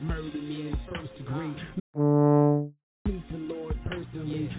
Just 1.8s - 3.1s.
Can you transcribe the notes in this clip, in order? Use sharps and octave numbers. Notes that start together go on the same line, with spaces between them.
D3